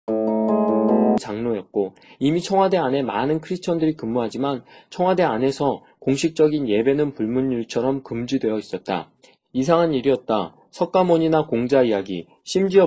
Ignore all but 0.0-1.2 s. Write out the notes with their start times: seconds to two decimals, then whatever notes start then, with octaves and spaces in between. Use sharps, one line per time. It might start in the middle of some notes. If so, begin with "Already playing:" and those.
0.08 A2
0.27 D#4
0.48 G#3
0.68 A2
0.88 B2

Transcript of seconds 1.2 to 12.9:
장로였고 이미 청와대 안에 많은 크리스천들이 근무하지만 청와대 안에서 공식적인 예배는 불문율처럼 금지되어 있었다. 이상한 일이었다. 석가모니나 공자 이야기, 심지어